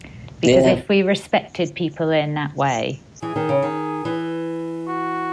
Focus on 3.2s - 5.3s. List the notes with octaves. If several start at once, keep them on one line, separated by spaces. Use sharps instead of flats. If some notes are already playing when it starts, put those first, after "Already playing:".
E3 G#4
D#3
C#3
D#3
E3
F#4